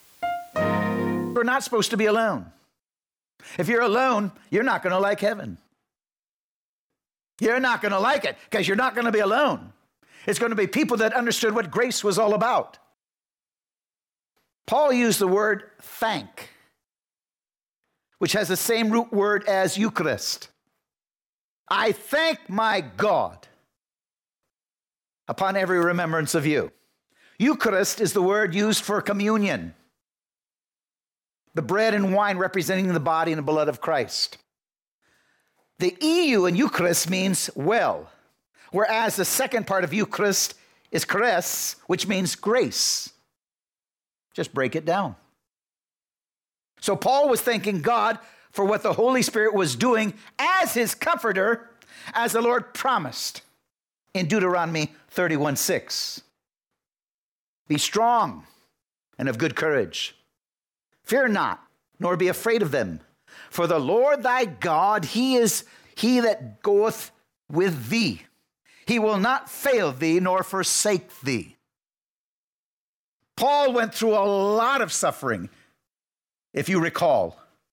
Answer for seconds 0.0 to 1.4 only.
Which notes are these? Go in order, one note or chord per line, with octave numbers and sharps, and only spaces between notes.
F5
G#2 F3 B3 F4 A#4 D#5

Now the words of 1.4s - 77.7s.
we're not supposed to be alone. If you're alone, you're not going to like heaven. You're not going to like it because you're not going to be alone. It's going to be people that understood what grace was all about. Paul used the word thank which has the same root word as Eucharist. I thank my God upon every remembrance of you. Eucharist is the word used for communion, the bread and wine representing the body and the blood of Christ. The EU in Eucharist means well, whereas the second part of Eucharist is charis, which means grace. Just break it down. So Paul was thanking God for what the Holy Spirit was doing as his comforter, as the Lord promised in Deuteronomy 31 6. Be strong and of good courage. Fear not, nor be afraid of them. For the Lord thy God, he is he that goeth with thee. He will not fail thee nor forsake thee. Paul went through a lot of suffering if you recall.